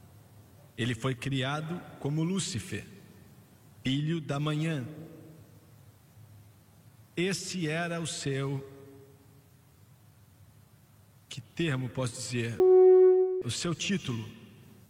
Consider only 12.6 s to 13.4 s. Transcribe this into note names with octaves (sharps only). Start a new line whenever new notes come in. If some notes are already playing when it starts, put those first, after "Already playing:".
Already playing: F#4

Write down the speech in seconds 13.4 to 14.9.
O seu título.